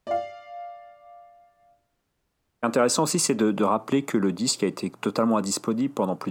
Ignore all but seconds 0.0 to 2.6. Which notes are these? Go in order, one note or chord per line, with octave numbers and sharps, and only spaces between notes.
D5 F5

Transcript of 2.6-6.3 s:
est intéressant aussi, c'est de rappeler que le disque a été totalement indisponible pendant plus